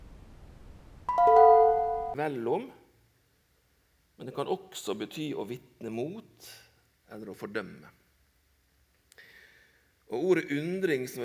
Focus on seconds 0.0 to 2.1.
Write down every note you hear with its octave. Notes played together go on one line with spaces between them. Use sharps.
B5
F5
A4
F#5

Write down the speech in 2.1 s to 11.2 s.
vel om, men det kan også bety å vitne mot eller å fordømme. Og Ordet undring som